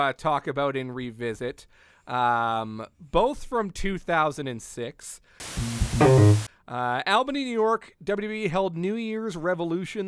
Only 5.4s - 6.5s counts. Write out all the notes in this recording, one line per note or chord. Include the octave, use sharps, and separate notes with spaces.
A#2
A#2
A#2
D3
C3
G#2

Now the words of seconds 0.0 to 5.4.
uh, talk about in revisit, um, both from 2006.